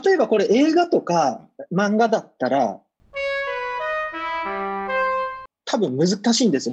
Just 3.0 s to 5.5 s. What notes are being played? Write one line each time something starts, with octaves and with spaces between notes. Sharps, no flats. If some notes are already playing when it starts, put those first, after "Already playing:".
C#5
B4
D#5
E4
G3
C5